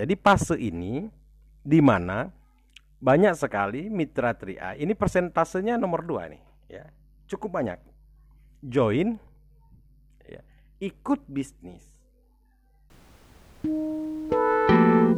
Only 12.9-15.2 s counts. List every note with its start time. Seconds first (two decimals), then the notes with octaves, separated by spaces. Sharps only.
13.64 D#4
14.32 A4 B4
14.69 F3 A3 A#3 F#4 G4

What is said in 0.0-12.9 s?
Jadi fase ini di mana banyak sekali mitra tria. Ini persentasenya nomor dua nih, ya cukup banyak. Join, ya, ikut bisnis